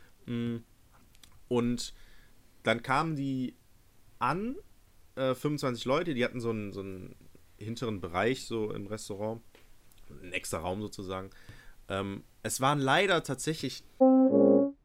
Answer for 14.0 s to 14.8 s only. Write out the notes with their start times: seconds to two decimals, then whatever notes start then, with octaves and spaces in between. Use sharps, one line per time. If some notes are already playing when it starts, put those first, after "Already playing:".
Already playing: C4
14.30 A#2 G#3 C4 C#4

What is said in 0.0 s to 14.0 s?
Mhm und dann kamen die an, äh, 25 Leute, die hatten so einen, so einen hinteren Bereich so im Restaurant, ein extra Raum sozusagen. Ähm, es waren leider tatsächlich